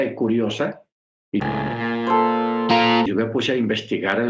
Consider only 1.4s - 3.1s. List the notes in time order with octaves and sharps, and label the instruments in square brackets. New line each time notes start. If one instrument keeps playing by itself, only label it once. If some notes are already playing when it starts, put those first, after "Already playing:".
[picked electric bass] C#2 A2 [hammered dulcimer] G#5
[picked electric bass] A#2
[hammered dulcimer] A4 C5
[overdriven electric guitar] A#3 F4 [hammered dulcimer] A#5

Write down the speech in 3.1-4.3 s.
yo me puse a investigar en